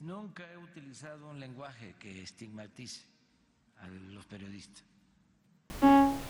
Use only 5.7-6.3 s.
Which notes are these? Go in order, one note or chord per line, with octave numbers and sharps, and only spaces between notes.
C#4